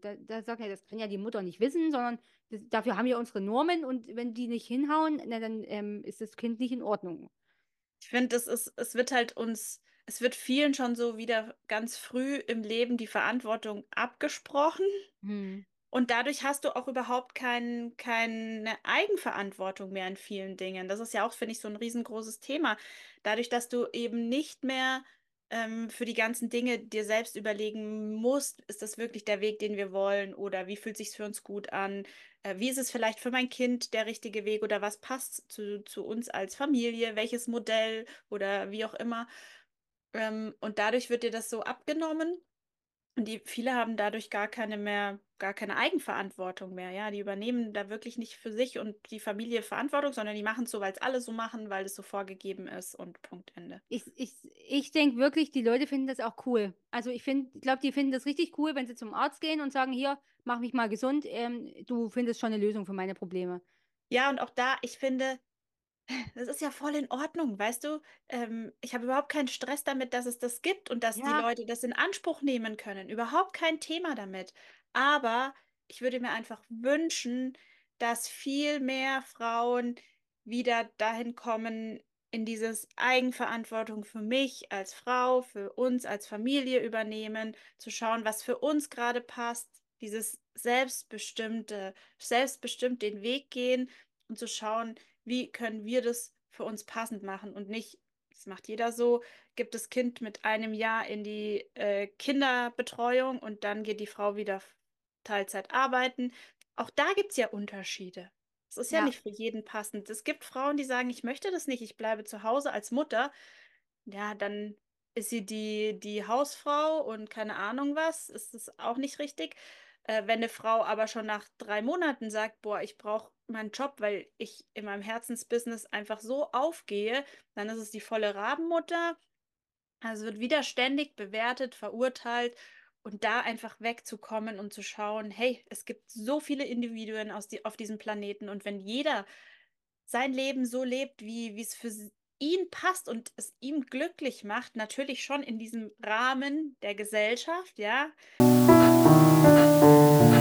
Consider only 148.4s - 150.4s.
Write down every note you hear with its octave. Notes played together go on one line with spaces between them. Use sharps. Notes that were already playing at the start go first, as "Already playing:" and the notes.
Already playing: B2 D4
E4
D#3
D4
D3
A#2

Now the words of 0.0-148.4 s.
Da, da sagt er, das kann ja die Mutter nicht wissen, sondern das, dafür haben wir unsere Normen und wenn die nicht hinhauen, na, dann ähm, ist das Kind nicht in Ordnung. Ich finde, es wird halt uns, es wird vielen schon so wieder ganz früh im Leben die Verantwortung abgesprochen. Hm. Und dadurch hast du auch überhaupt kein, keine Eigenverantwortung mehr in vielen Dingen. Das ist ja auch, finde ich, so ein riesengroßes Thema. Dadurch, dass du eben nicht mehr ähm, für die ganzen Dinge dir selbst überlegen musst, ist das wirklich der Weg, den wir wollen? Oder wie fühlt sich für uns gut an? Äh, wie ist es vielleicht für mein Kind der richtige Weg? Oder was passt zu, zu uns als Familie? Welches Modell oder wie auch immer? Ähm, und dadurch wird dir das so abgenommen. Und die, viele haben dadurch gar keine mehr, gar keine Eigenverantwortung mehr. Ja, die übernehmen da wirklich nicht für sich und die Familie Verantwortung, sondern die machen es so, weil es alle so machen, weil es so vorgegeben ist und Punkt Ende. Ich, ich, ich denke wirklich, die Leute finden das auch cool. Also ich finde, ich glaube, die finden das richtig cool, wenn sie zum Arzt gehen und sagen, hier, mach mich mal gesund, ähm, du findest schon eine Lösung für meine Probleme. Ja, und auch da, ich finde, das ist ja voll in Ordnung, weißt du? Ähm, ich habe überhaupt keinen Stress damit, dass es das gibt und dass die Ja, Leute das in Anspruch nehmen können. Überhaupt kein Thema damit. Aber ich würde mir einfach wünschen, dass viel mehr Frauen wieder dahin kommen, in dieses Eigenverantwortung für mich als Frau, für uns als Familie übernehmen, zu schauen, was für uns gerade passt, dieses selbstbestimmte, selbstbestimmt den Weg gehen und zu schauen, wie können wir das für uns passend machen und nicht, das macht jeder so, gibt das Kind mit einem Jahr in die äh, Kinderbetreuung und dann geht die Frau wieder Teilzeit arbeiten. Auch da gibt es ja Unterschiede. Es ist ja ja, nicht für jeden passend. Es gibt Frauen, die sagen, ich möchte das nicht, ich bleibe zu Hause als Mutter. Ja, dann ist sie die, die Hausfrau und keine Ahnung was, ist es auch nicht richtig. Äh, wenn eine Frau aber schon nach drei Monaten sagt, boah, ich brauche meinen Job, weil ich in meinem Herzensbusiness einfach so aufgehe, dann ist es die volle Rabenmutter. Also wird wieder ständig bewertet, verurteilt und da einfach wegzukommen und zu schauen, hey, es gibt so viele Individuen aus die, auf diesem Planeten und wenn jeder sein Leben so lebt, wie, es für ihn passt und es ihm glücklich macht, natürlich schon in diesem Rahmen der Gesellschaft, ja,